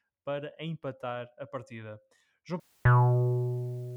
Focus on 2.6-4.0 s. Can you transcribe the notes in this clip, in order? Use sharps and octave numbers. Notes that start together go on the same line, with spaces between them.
B2